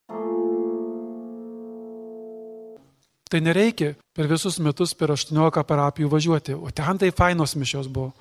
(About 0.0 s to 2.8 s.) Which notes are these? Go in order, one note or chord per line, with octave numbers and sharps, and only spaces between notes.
F3 A3 A#3 G#4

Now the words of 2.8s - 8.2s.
Tai nereikia per visus metus per 18 parapijų važiuoti, o ten tai fainos mišios buvo,